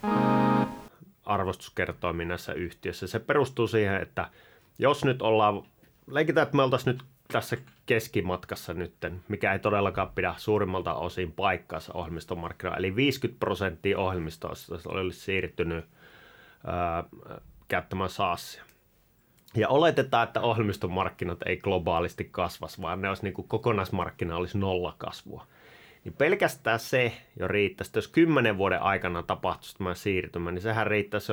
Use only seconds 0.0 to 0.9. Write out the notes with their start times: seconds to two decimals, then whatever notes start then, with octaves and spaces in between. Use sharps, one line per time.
0.03 G#3
0.07 A#3
0.11 D#4
0.15 C3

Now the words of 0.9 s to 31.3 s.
arvostuskertoimia näissä yhtiöissä. Se perustuu siihen, että jos nyt ollaan, leikitään, että me oltaisiin nyt tässä keskimatkassa nyt, mikä ei todellakaan pidä suurimmalta osin paikkaansa ohjelmistomarkkinoilla. Eli 50 prosenttia ohjelmistoista olisi siirtynyt ää, käyttämään SaaSia. Ja oletetaan, että ohjelmistomarkkinat ei globaalisti kasvas, vaan ne olisi niin kuin kokonaismarkkina olisi nolla kasvua. Niin pelkästään se jo riittäisi, jos 10 vuoden aikana tapahtuisi tämä siirtymä, niin sehän riittäisi